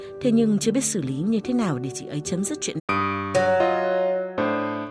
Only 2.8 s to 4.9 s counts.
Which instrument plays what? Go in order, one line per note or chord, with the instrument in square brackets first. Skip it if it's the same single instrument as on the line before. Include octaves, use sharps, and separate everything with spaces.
[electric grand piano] G2 D#6 D7
[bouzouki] F#3
[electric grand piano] F4 D#5
A2 D4 C5